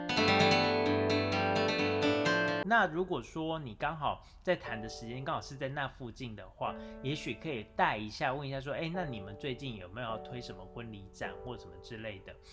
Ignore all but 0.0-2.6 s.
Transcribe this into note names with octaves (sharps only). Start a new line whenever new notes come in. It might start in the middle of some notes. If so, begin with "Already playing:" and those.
Already playing: F3 D4
B3
G2 A3
G3
E3 A3
B3
E3
G2
G2 A3
F3 G3
F3 A3
A3
G2 B3
A2 D4
F3 C5
F3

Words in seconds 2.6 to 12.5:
那如果说你刚好在谈的时间刚好是在那附近的话，也许可以带一下，问一下说，哎，那你们最近有没有要推什么婚礼展或什么之类的？